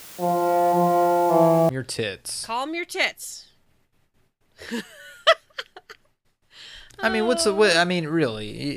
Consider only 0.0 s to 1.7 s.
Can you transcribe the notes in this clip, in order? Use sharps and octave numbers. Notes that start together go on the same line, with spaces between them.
F3
F3
E3